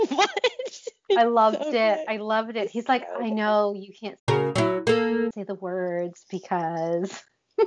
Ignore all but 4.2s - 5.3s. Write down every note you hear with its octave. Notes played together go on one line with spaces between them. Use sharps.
C#3 F#4 A#4
F#3 E4
A#3 A4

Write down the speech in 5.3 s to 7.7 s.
say the words because,